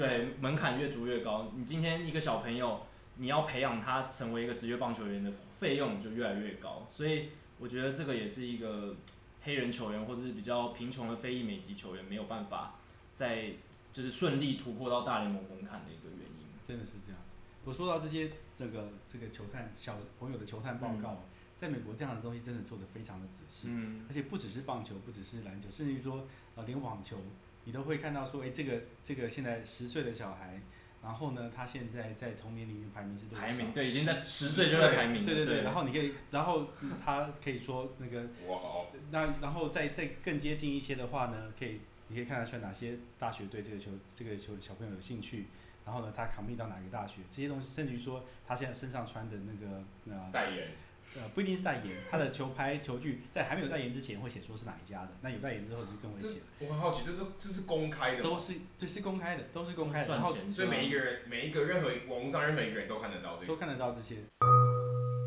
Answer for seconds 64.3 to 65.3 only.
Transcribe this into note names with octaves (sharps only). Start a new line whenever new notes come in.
B2